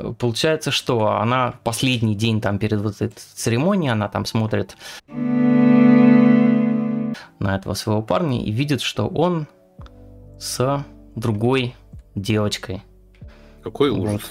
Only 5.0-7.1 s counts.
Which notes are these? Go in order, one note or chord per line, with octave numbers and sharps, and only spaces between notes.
D3 A3 B3